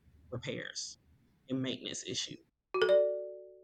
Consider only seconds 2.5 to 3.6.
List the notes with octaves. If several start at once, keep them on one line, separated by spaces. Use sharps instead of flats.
F#4
A4
D5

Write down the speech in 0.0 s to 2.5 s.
repairs and maintenance issue.